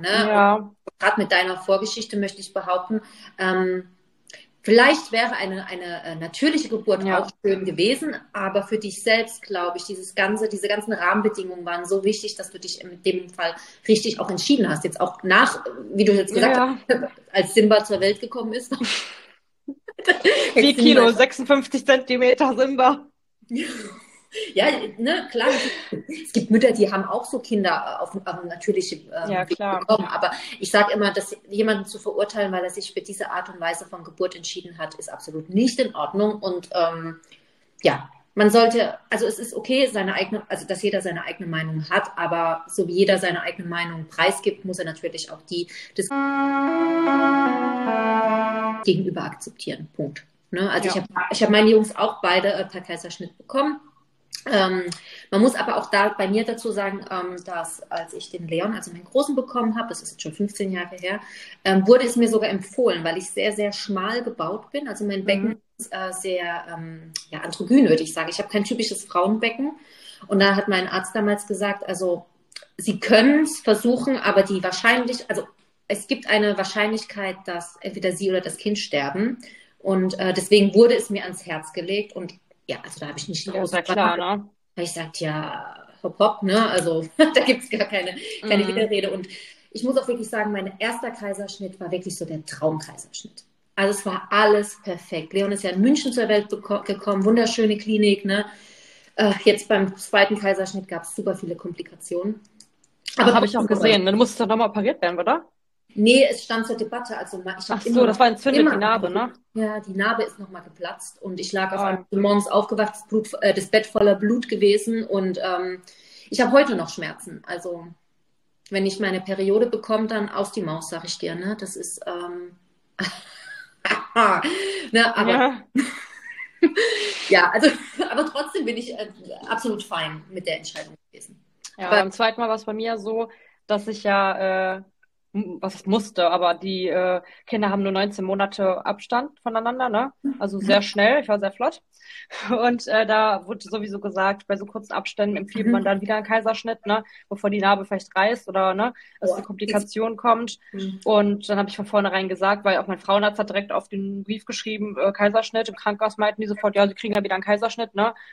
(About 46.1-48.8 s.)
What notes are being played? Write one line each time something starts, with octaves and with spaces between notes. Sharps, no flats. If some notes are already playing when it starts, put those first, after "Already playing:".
Already playing: C#4
E4
C#4
B3
A3
A3